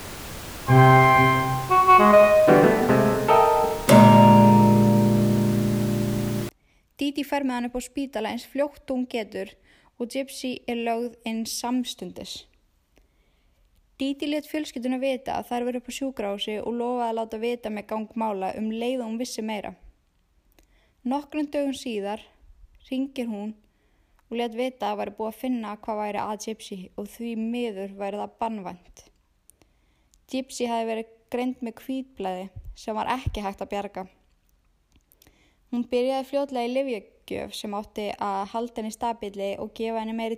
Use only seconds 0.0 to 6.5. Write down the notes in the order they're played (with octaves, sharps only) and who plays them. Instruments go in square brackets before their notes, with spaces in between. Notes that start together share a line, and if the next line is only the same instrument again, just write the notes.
[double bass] C3 [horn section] G5 C6
[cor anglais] F#4
F#4
G#3
D#5
[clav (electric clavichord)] D3 E3 G3 B3 F#4
A3 B3
C3 G#3 A3
A4 A#4 D#5 E5 G5
[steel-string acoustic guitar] F2 A#2 D3 G3 G#3 A#5